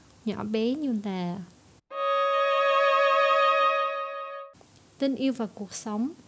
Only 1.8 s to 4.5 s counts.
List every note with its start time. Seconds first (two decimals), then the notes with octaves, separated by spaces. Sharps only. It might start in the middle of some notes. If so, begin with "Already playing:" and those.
1.94 C#5 D#5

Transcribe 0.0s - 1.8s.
nhỏ bé như là